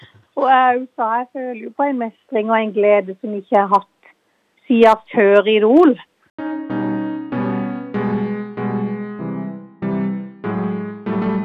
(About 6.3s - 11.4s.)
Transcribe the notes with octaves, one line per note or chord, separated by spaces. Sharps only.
C#4 D#4
B2 G3 C#4 D#4
B2 G3 B3 C#4
B2 G3 G#3
B2 G3 G#3
C3 E3 G3
C3 E3 G3
A2 F#3 G#3
A2 F#3 G3 A3
G3 A3